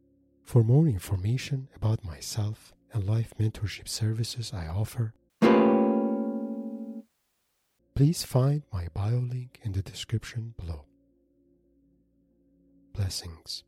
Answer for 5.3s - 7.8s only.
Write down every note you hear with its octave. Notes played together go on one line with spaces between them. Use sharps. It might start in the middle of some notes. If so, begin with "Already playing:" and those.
A3 A#3 C#4 F4 G4 B4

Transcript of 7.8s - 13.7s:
please find my bio link in the description below. Blessings.